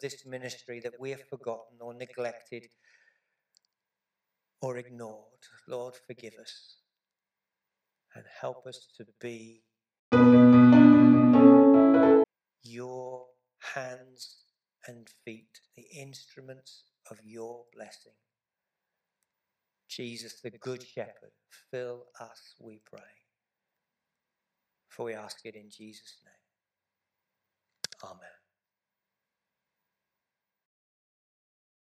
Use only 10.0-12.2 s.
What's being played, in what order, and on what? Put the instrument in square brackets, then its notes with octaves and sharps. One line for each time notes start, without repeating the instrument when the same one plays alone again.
[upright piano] B2 B4
B2
B2
D4
B2
B2
C#4 A4
C#4
E4
E4 B4
A4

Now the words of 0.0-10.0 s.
this ministry that we have forgotten or neglected or ignored, Lord, forgive us and help us to be